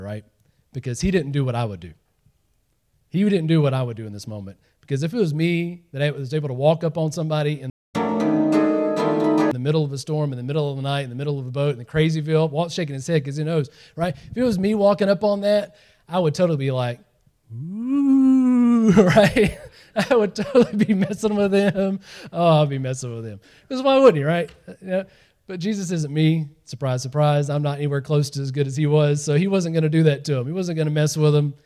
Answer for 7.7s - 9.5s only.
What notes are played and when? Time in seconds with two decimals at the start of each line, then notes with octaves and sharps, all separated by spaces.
7.95 D3 F#3 A3 A#3 C#4 D4
8.20 D#3 B3
8.52 G#3 D4 F#4 G#4 A4 D#5
8.96 D#3 G3 A3 B3 E4 F4
9.20 D#4 B5
9.38 G3 D4 G4 G#4 B4 C#5